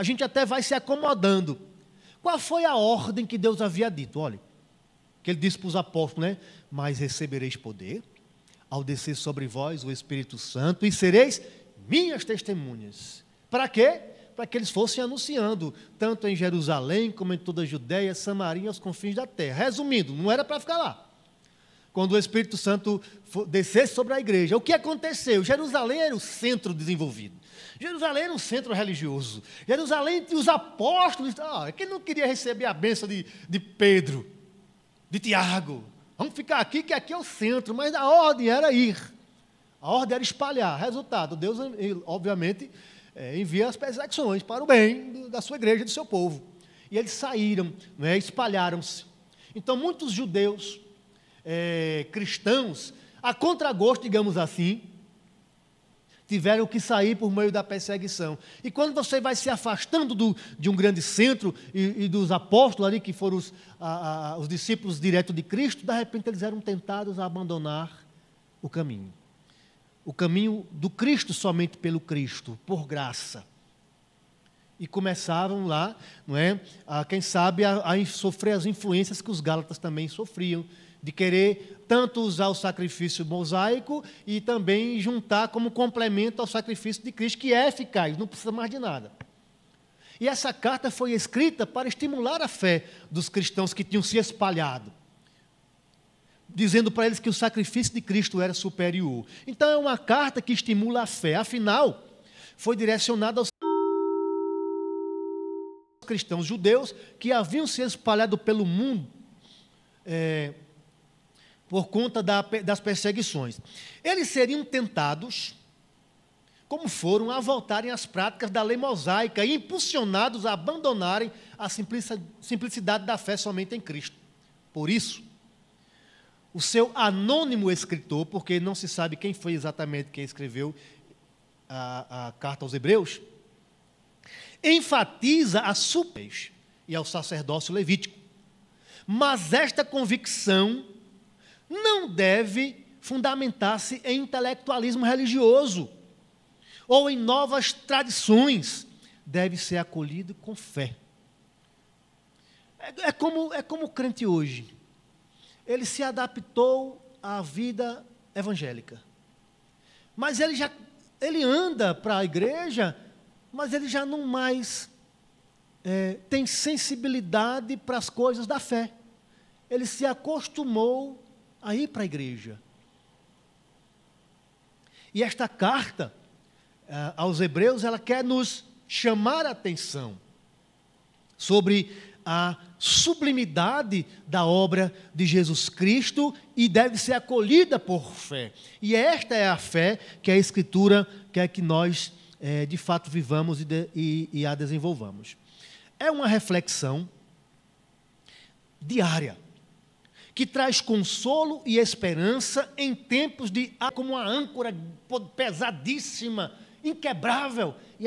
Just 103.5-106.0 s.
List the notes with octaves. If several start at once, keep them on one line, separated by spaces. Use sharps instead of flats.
E4 G4 A#5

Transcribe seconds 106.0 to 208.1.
cristãos judeus que haviam se espalhado pelo mundo. É, por conta da, das perseguições. Eles seriam tentados, como foram, a voltarem às práticas da lei mosaica e impulsionados a abandonarem a simplicidade da fé somente em Cristo. Por isso, o seu anônimo escritor, porque não se sabe quem foi exatamente quem escreveu a, a carta aos Hebreus, enfatiza a supes e ao sacerdócio levítico. Mas esta convicção não deve fundamentar-se em intelectualismo religioso ou em novas tradições. Deve ser acolhido com fé. É, é, como, é como o crente hoje. Ele se adaptou à vida evangélica. Mas ele já ele anda para a igreja, mas ele já não mais é, tem sensibilidade para as coisas da fé. Ele se acostumou a ir para a igreja. E esta carta uh, aos Hebreus, ela quer nos chamar a atenção sobre a sublimidade da obra de Jesus Cristo e deve ser acolhida por fé. E esta é a fé que a Escritura quer que nós, é, de fato, vivamos e, de, e, e a desenvolvamos. É uma reflexão diária que traz consolo e esperança em tempos de como uma âncora pesadíssima, inquebrável, e